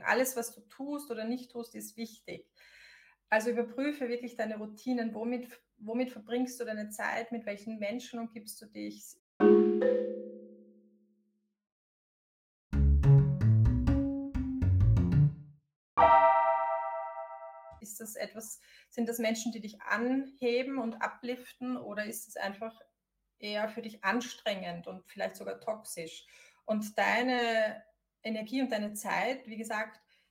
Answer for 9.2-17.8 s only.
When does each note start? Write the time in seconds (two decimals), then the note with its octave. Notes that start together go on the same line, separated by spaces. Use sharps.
9.40 G#3 A3 D#4 F4 G#4
9.81 B4 C5
12.73 C#2
13.03 C#3
13.18 F#3
13.41 A2
13.65 B1
13.87 C#4
14.34 C4
14.62 F#2
14.80 A1
14.97 F2
15.12 D3
15.97 E5 G5 A#5 D6